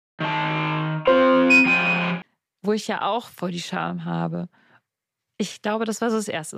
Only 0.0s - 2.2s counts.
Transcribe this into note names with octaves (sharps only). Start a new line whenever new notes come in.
D#3 A5
C4 F4 C5
D#7
F3 G#3 G5